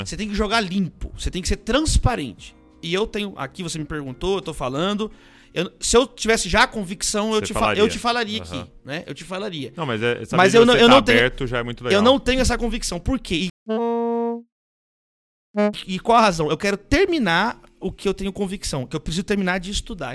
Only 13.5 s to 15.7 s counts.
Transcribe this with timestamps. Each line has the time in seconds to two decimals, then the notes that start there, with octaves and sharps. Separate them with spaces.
13.69 A3
13.78 A#3
15.57 G#3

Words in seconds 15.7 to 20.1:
E, e qual a razão? Eu quero terminar o que eu tenho convicção, que eu preciso terminar de estudar.